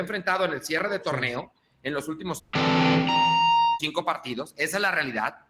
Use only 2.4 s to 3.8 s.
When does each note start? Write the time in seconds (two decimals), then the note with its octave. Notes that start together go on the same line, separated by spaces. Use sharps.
2.55 D3 E3 C4 D4
3.09 A#5